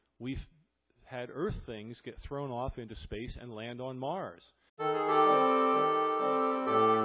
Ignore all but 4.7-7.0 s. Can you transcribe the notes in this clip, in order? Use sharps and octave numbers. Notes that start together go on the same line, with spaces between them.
D#3 A4
G#4
G4 A4
G3 C4
D#3
G3 C4
A2 G4 A4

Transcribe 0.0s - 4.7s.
we've had Earth things get thrown off into space and land on Mars.